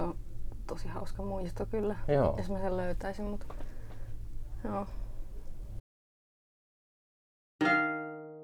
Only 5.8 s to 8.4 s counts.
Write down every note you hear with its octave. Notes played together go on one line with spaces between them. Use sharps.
D#3 F5